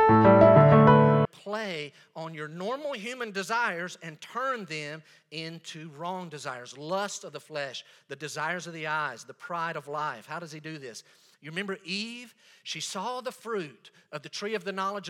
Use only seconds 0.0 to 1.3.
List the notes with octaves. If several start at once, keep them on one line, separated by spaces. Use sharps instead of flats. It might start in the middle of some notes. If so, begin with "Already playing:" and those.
Already playing: A4
A2
G3
E4
D3
A3
B4